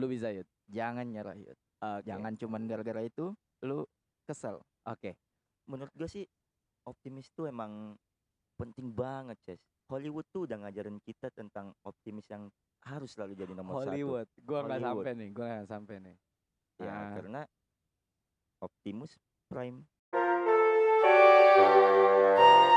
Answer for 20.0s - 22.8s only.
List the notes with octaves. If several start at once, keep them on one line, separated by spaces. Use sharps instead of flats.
F3 A#4
A4
F#4 G4 C#5 D5
G2
C3 F3 A#5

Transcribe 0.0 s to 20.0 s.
Lu bisa Yud. Jangan nyerah, Yud. Oke. Jangan cuman gara-gara itu lu kesel. Oke. menurut gue sih optimis tuh emang penting banget Ces Hollywood tuh udah ngajarin kita tentang optimis yang harus selalu jadi nomor satu Hollywood. Gua nggak Hollywood. sampai nih, gua nggak sampai nih. ya Ah. karena Optimus Prime